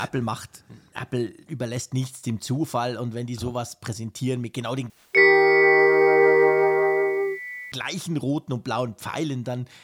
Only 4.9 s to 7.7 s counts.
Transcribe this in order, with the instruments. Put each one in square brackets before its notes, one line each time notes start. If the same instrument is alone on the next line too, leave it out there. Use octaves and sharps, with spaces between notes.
[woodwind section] D#3 [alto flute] G4 [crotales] B6 C#7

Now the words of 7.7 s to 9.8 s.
gleichen roten und blauen Pfeilen, dann